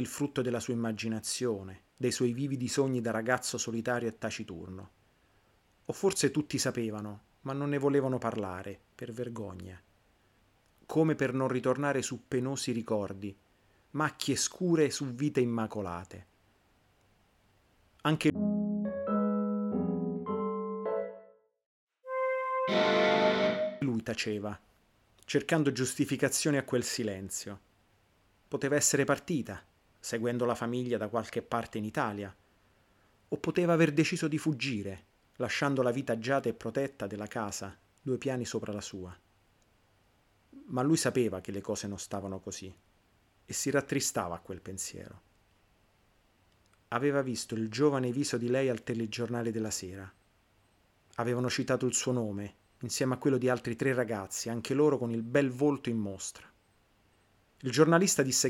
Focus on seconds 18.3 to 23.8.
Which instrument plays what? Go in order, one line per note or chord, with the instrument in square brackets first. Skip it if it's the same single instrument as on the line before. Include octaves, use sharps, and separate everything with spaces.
[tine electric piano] F2 G#3
C#5
G#3 B4 E6
F2 G3 B3 G#4
G3 A4 C6
A4 B4 C#5 E5
[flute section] C5
[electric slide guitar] G3 A3 B3 [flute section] F4 F#4 A4 [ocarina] D#5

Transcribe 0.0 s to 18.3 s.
il frutto della sua immaginazione, dei suoi vividi sogni da ragazzo solitario e taciturno. O forse tutti sapevano, ma non ne volevano parlare, per vergogna. Come per non ritornare su penosi ricordi, macchie scure su vite immacolate. Anche